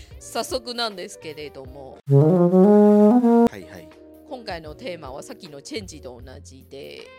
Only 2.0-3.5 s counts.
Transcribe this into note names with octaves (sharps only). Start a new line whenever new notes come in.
C#3
D#3
F#3
F3
F#3
G#3
B3
A#3